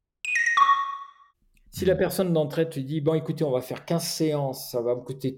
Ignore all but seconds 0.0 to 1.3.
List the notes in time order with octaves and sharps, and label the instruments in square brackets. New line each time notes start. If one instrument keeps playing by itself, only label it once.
[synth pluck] D#7
A#6
A#6
C#6